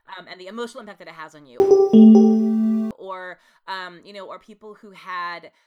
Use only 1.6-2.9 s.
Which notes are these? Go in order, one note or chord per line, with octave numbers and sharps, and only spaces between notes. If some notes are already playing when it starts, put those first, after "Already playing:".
Already playing: G4
G4
A3
G4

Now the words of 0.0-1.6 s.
um and the emotional impact that it has on you.